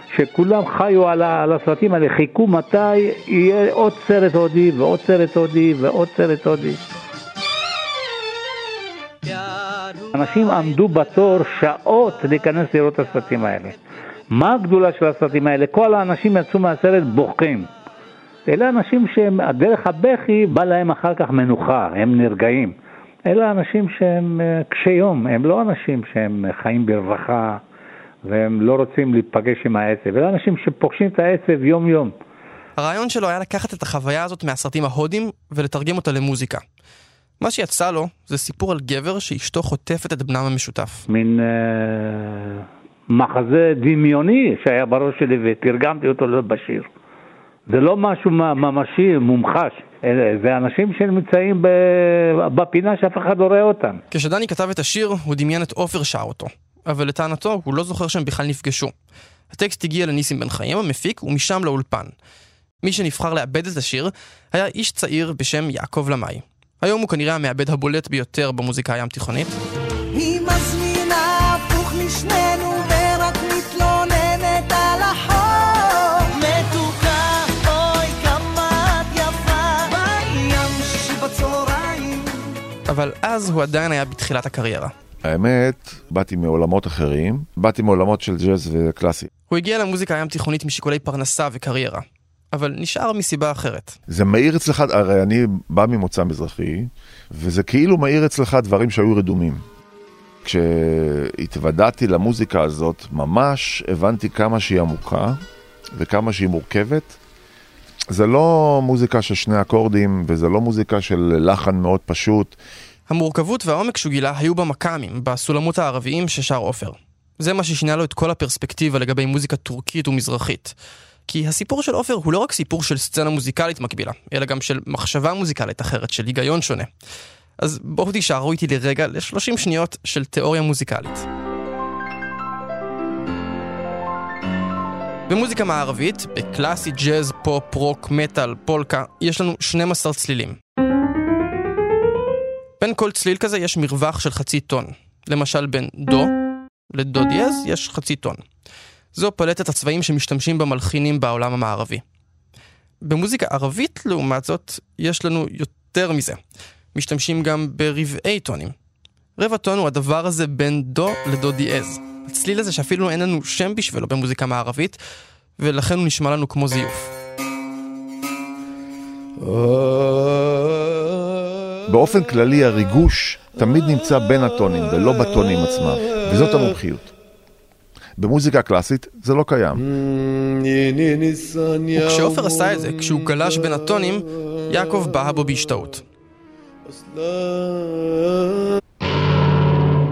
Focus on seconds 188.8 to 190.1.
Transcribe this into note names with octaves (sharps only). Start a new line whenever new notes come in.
F#2 D3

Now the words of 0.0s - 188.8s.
שכולם חיו על הסרטים האלה, חיכו מתי יהיה עוד סרט הודי ועוד סרט הודי ועוד סרט הודי. אנשים עמדו בתור שעות להיכנס לראות את הסרטים האלה. מה הגדולה של הסרטים האלה? כל האנשים יצאו מהסרט בוכים. אלה אנשים שהם, דרך הבכי בא להם אחר כך מנוחה, הם נרגעים. אלה אנשים שהם אה, קשי יום, הם לא אנשים שהם חיים ברווחה והם לא רוצים להיפגש עם העצב, אלה אנשים שפוגשים את העצב יום יום. הרעיון שלו היה לקחת את החוויה הזאת מהסרטים ההודים ולתרגם אותה למוזיקה. מה שיצא לו זה סיפור על גבר שאשתו חוטפת את בנם המשותף. מין אה, מחזה דמיוני שהיה בראש שלי ותרגמתי אותו בשיר. זה לא משהו ממשי, מומחש, אלה- זה אנשים שנמצאים בפינה שאף אחד לא רואה אותם. כשדני כתב את השיר, הוא דמיין את עופר שר אותו. אבל לטענתו, הוא לא זוכר שהם בכלל נפגשו. הטקסט הגיע לניסים בן חיים, המפיק, ומשם לאולפן. מי שנבחר לעבד את השיר היה איש צעיר בשם יעקב למאי. היום הוא כנראה המעבד הבולט ביותר במוזיקה הים תיכונית, היא מזמינה הפוך לשנינו ורק מתלוננת על החור. מתוקה, אוי כמה את יפה. בים שישי בצהריים. אבל אז הוא עדיין היה בתחילת הקריירה. האמת, באתי מעולמות אחרים, באתי מעולמות של ג'אז וקלאסי. הוא הגיע למוזיקה הים תיכונית משיקולי פרנסה וקריירה, אבל נשאר מסיבה אחרת. זה מאיר אצלך, הרי אני בא ממוצא מזרחי, וזה כאילו מאיר אצלך דברים שהיו רדומים. כשהתוודעתי למוזיקה הזאת, ממש הבנתי כמה שהיא עמוקה וכמה שהיא מורכבת. זה לא מוזיקה של שני אקורדים, וזה לא מוזיקה של לחן מאוד פשוט. המורכבות והעומק שהוא גילה היו במכ"מים, בסולמות הערביים ששר עופר. זה מה ששינה לו את כל הפרספקטיבה לגבי מוזיקה טורקית ומזרחית. כי הסיפור של עופר הוא לא רק סיפור של סצנה מוזיקלית מקבילה, אלא גם של מחשבה מוזיקלית אחרת, של היגיון שונה. אז בואו תישארו איתי לרגע ל-30 שניות של תיאוריה מוזיקלית. במוזיקה מערבית, בקלאסי, ג'אז, פופ, רוק, מטאל, פולקה, יש לנו 12 צלילים. בין כל צליל כזה יש מרווח של חצי טון. למשל בין דו לדו דיאז יש חצי טון. זו פלטת הצבעים שמשתמשים במלחינים בעולם המערבי. במוזיקה ערבית, לעומת זאת, יש לנו יותר מזה. משתמשים גם ברבעי טונים. רבע טון הוא הדבר הזה בין דו לדו דיאז. הצליל הזה שאפילו אין לנו שם בשבילו במוזיקה מערבית, ולכן הוא נשמע לנו כמו זיוף. באופן כללי הריגוש תמיד נמצא בין הטונים ולא בטונים עצמם, וזאת המומחיות. במוזיקה קלאסית זה לא קיים. וכשעופר עשה את זה, כשהוא גלש בין הטונים, יעקב באה בו בהשתאות.